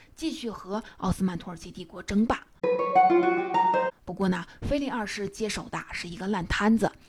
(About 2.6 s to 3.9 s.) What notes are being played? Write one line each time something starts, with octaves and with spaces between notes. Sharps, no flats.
B4
C#5
F#5
F4
F#4
G4
A#5
C5